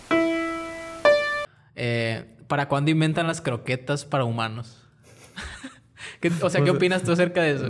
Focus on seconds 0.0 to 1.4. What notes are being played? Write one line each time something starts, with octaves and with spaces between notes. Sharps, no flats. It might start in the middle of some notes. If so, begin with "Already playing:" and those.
E4
D5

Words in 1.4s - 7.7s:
eh, ¿para cuándo inventan las croquetas para humanos? ¿Qué- o sea, ¿qué Pues, opinas tú acerca de eso?